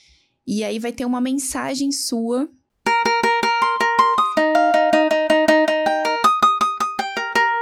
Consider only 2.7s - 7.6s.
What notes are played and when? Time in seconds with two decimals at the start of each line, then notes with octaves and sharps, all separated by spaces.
2.86 A#4
3.05 A#4
3.23 A#4
3.43 A#4
3.62 C6
3.80 A#4
3.99 C6
4.18 D#6
4.37 D#4
4.55 F5
4.74 D#4
4.93 D#4
5.11 D#4
5.30 D#4
5.48 D#4
5.68 D#4
5.86 G5
6.05 A#4
6.24 D#6
6.42 D#6
6.61 D#6
6.80 D#6
6.99 G5
7.17 A#4
7.35 A#4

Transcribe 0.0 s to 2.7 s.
E aí vai ter uma mensagem sua